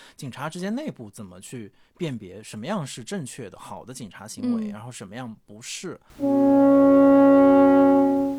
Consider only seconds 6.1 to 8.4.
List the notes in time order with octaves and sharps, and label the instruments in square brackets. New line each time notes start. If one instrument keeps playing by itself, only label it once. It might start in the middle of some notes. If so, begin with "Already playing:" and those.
[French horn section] B2 C#4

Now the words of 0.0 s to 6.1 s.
警察之间内部怎么去辨别什么样是正确的好的警察行为，然后什么样不是？